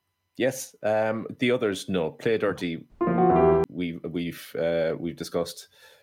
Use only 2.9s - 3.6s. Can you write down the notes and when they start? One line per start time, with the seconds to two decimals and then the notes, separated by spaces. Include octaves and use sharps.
3.01 F4
3.07 F3
3.18 F#4
3.30 E2
3.36 G4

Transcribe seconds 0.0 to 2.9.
yes. Um, the others no. Play Dirty.